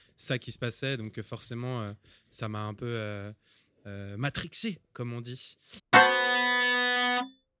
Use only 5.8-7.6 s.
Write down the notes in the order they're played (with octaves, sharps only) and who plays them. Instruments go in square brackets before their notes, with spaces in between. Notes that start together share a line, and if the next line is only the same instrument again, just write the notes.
[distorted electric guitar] B3 [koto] F#4 A4 C5